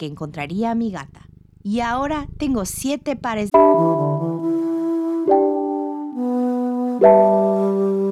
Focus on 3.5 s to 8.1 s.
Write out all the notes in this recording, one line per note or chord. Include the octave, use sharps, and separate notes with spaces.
D4 G4 E5 B5
E3
D3
E3
E4
D4 G4 D5 G5
B3
G3 G4 B4 E5 A5